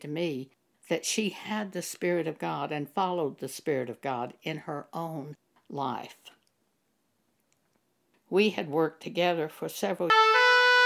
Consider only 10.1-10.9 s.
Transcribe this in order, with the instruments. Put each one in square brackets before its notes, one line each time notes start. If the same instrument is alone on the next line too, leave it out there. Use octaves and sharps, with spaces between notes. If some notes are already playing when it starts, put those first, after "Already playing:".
Already playing: [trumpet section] A4
B4